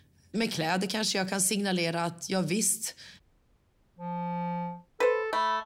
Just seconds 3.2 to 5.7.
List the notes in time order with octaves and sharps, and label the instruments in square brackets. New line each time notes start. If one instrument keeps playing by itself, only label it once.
[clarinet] F3
[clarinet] A4 [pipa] B4 C5
[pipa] A3 [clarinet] B5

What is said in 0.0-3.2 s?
Med kläder kanske jag kan signalera att jag visst